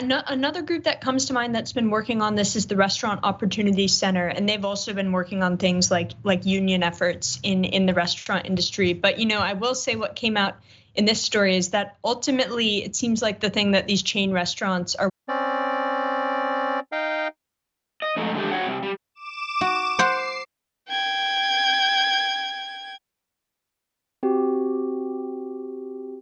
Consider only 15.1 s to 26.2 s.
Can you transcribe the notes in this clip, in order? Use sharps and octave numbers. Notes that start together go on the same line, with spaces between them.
C4 C#4 D5
D#4 D#5 F5 G5
D#5
F2 G#2 A3 D#4
D3 D#3 G#3 A3 G4
F#4 G#4 C#5 F#5 G5
C3 G3
G3
D6 E7
F#4
C5 F#5 C7
G5 G#6
C4 F#4 G4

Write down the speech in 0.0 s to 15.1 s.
another group that comes to mind that's been working on this is the Restaurant Opportunity Center, and they've also been working on things like like union efforts in in the restaurant industry. But you know, I will say what came out in this story is that ultimately it seems like the thing that these chain restaurants are